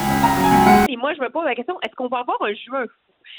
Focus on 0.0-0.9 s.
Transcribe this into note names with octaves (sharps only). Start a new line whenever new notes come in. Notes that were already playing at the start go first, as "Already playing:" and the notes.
Already playing: C#2 G#5
C#3
C#3 A#5
F#3
G#5
C#2
G#3 F#5